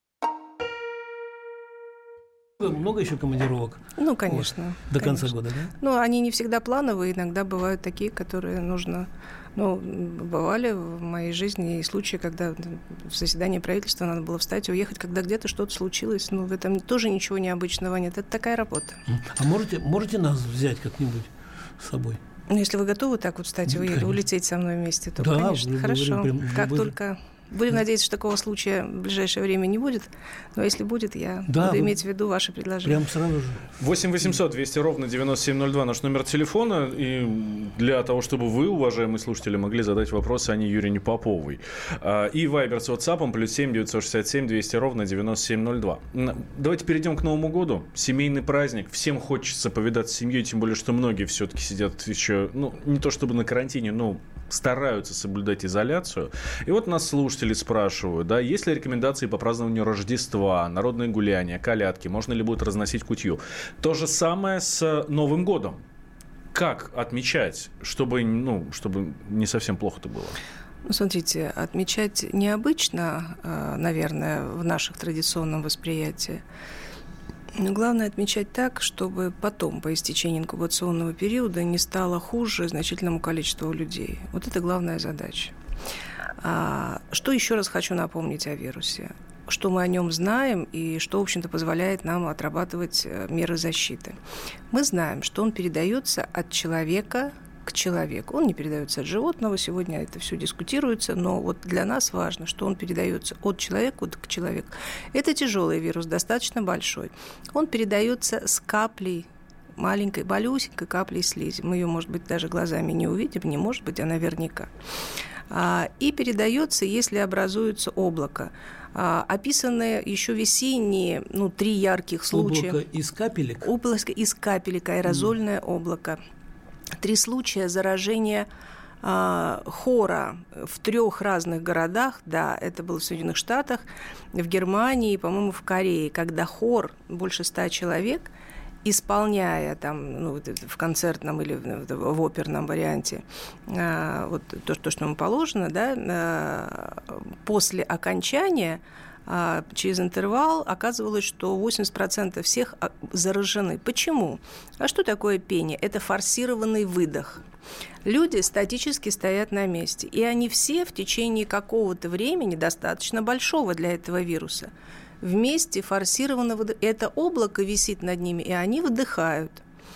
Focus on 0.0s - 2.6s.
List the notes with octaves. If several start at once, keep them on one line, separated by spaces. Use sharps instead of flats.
D#4 A#5
A#4 F7